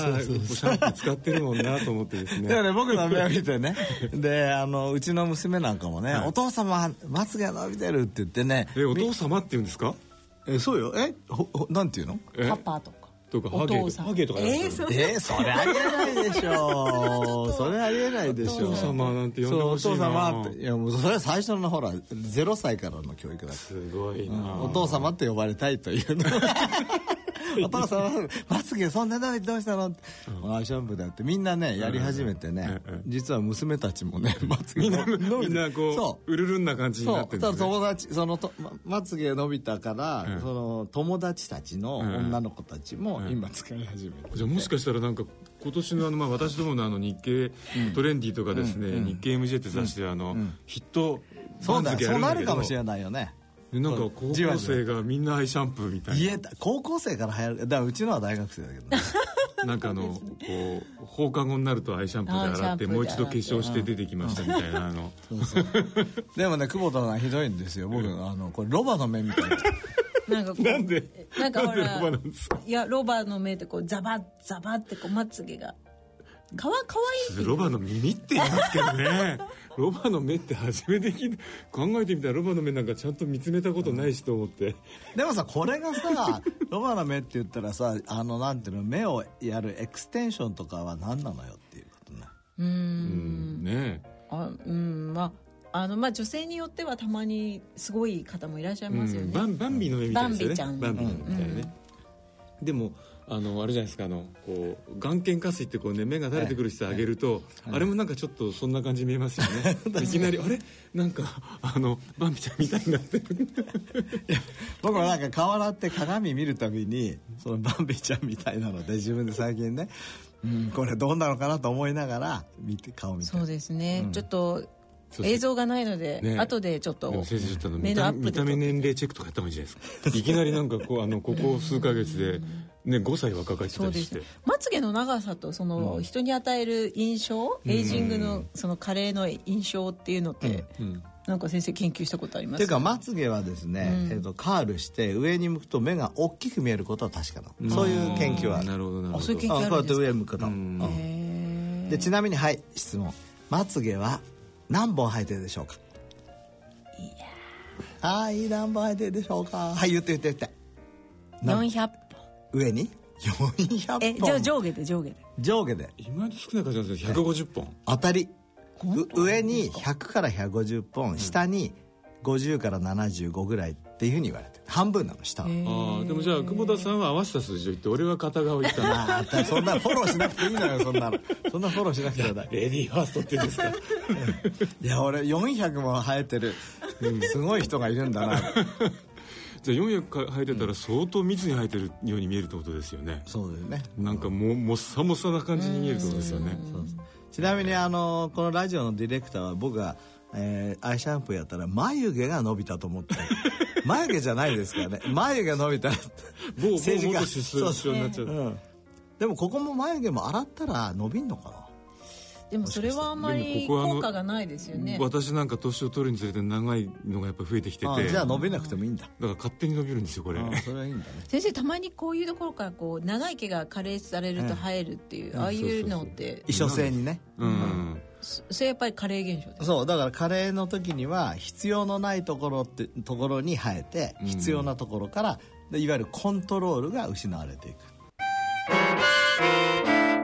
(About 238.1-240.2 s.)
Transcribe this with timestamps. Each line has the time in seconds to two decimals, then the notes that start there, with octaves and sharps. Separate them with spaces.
238.20 G5
238.69 E3 F3 G3 G#3 C#5
238.98 C5 D5 C6 F#6 G#6
239.39 E3 F4 A#4 C5
239.84 A2 D4 E4 F5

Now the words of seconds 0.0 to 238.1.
シャンプー使ってるもんなと思ってですね。だからね、僕の目を見てね。で、あの、うちの娘なんかもね、はい。お父様、まつげ伸びてるって言ってね。えお父様って言うんですか？え、そうよ。え、ほ、ほなんて言うの？え？パパとかとかハゲハゲとかやえーそう。えそれありえないでしょ それありえないでしょお父様なんて呼んでそう、おほしいな。父様って。いや、もうそれは最初のほら、0歳からの教育だすごいな、お父様って呼ばれたいというの。お父様、まつげそんなのにどうしたの？って。アイシャンプーだよってみんなね、やり始めてね実は娘たちもね、まつげ伸びてみんなこそう。ううるるんな感じになってるね、友達、そのと、ままつげ伸びたから、うん。その友達たちのうん。女の子たちもうん。今使い始めて。じゃあもしかしたらなんか今年のあのまあ私どものあの日経 トレンディとかですね、日経 MJ って雑誌であの、ヒット そうだよ、そうなるかもしれないよね。でなんか高校生がみんなアイシャンプーみたい言えた、高校生から流行る。だからうちのは大学生だけどね。な なんかあのこう放課後になるとアイシャンプーで洗ってもう一度化粧して出てきましたみたいなあのでもね、久保田さんひどいんですよ。僕、あの、これロバの目みたいな。なんかこうなんで？なんかほらなんでロバなんですか？いやロバの目ってこうザバッザバッってこうまつげがかわかわいい。ロバの耳って言いますけどね。ロバの目って初めて聞いて考えてみたらロバの目なんかちゃんと見つめたことないしと思って。でもさ、これがさ、 ロバの目って言ったらさ、あの、なんていうの、目をやるエクステンションとかは何なのよっていうことね。うん。んね。あうんまああのまあ女性によってはたまにすごい方もいらっしゃいますよね、うんバンバンビの目みたいですよね。バンビちゃん。バンビの目みたいなね、でもあのあれじゃないですかあのこう眼瞼下垂ってこうね目が垂れてくる人あげると、あれもなんかちょっとそんな感じに見えますよね。いきなりあれ？なんかあのバンビちゃんみたいになってる。僕はなんか顔洗って鏡見るたびにそのバンビちゃんみたいなので自分で最近ね、うん、これどうなのかなと思いながら見て顔見て。そうですね、ちょっと映像がないので、ね。後でちょっと先生ちょっと見た目年齢チェックとかやった方がいいじゃないですか。いきなりなんかこうあのここ数ヶ月で ね5歳若返ってそうです。たりしてまつげの長さとその人に与える印象、エイジングのその加齢の印象っていうのって、うんなんか先生研究したことあります？っていうかまつげはですね、えっとカールして上に向くと目が大きく見えることは確かなの、そういう研究は。あるなるほどなるほど。あそういう研究あこうやって上向くと、ん。うん。へでちなみにはい質問。まつげは何本生えてるでしょうか？いやはい何本生えてるでしょうか？はい言って言って言って。ー400本 上に？400え本。じゃあ上下で上下で。上下で。今で少ない感じなんですけど150本。当たり。う上に100から150本、下に 50から75ぐらいっていうふうに言われてる。半分なの下は。ああでもじゃあ久保田さんは合わせた数字を言って俺は片側を言ったのああそんなフォローしなくていいのよそんなの。そんなフォローしなくていいレディーファーストって言うんですか？いや俺400も生えてる。すごい人がいるんだな じゃあ400か生えてたら相当密に生えてるように見えるってことですよね。そうだよね。なんかももっさもさな感じに見えるってことですよね。ちなみにあのこのラジオのディレクターは僕が、えーアイシャンプーやったら眉毛が伸びたと思って。眉毛じゃないですからね。眉毛伸びた某某元政治家首相首相になっちゃう。うん。でもここも眉毛も洗ったら伸びんのかな？でもそれはあんまり効果がないですよね。私なんか年を取るにつれて長いのがやっぱ増えてきてて。あじゃあ伸びなくてもいいんだ。だから勝手に伸びるんですよこれ。あそれはいいんだね。先生たまにこういうところからこう長い毛が加齢されると生えるっていう、ああいうのって。遺書性にね。うん。そそれやっぱり加齢現象です。そうだから加齢の時には必要のないところってところに生えて必要なところから、でいわゆるコントロールが失われていく